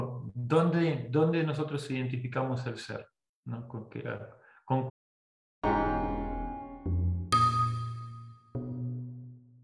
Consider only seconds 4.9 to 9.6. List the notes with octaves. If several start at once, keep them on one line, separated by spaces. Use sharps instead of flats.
E1 G#2 C#4 F4 G4 A#5
F2
A#2 D#6
B2